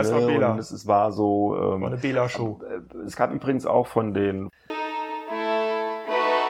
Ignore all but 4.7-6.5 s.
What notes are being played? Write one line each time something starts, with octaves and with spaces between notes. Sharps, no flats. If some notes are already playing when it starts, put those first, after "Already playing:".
Already playing: D#4 A4
A3 E4 A4
A3 D#4 F#4 A4 B4